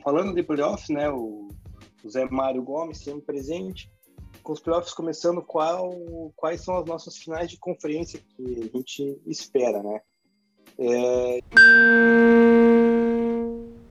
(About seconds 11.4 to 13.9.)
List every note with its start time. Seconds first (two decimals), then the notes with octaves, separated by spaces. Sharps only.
11.57 A#3 G6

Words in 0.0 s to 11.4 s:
Falando de playoffs, né? O... o Zé Mário Gomes, sempre presente. Com os playoffs começando, qual... quais são as nossas finais de conferência que a gente espera, né? É...